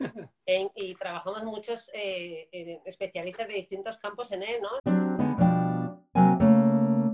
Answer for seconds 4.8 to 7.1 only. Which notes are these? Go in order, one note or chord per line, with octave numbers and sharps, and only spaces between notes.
F#3 C4 D4 G4
D3 G#3 B3 D#4
B2 F3 G3 D4 G5
C3 F#3 A#3 A#4 G5 G#5
C#3 A3 A#3